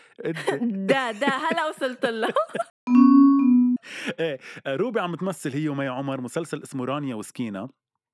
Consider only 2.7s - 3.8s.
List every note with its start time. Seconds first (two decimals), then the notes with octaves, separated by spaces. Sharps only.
2.87 B3
2.95 C#4
3.39 B3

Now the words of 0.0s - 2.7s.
إنت- دا دا هلا وصلت له.